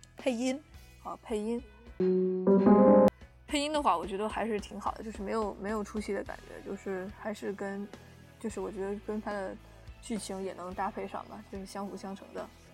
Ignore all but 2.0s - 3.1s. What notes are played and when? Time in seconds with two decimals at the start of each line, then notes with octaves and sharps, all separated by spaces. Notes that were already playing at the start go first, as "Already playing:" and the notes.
Already playing: F#3
2.47 G3
2.57 G3
2.66 G#3
2.77 C4
2.87 D4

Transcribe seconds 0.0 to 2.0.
配音？啊，配音。